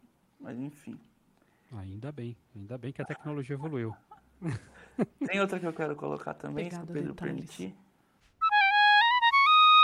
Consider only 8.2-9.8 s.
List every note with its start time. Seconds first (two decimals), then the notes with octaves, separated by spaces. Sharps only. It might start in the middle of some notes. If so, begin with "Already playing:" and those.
8.42 E6
8.51 G#5
8.61 G5
8.71 G#5
9.01 A#5
9.11 B5
9.21 A#5
9.32 C#6
9.46 D#6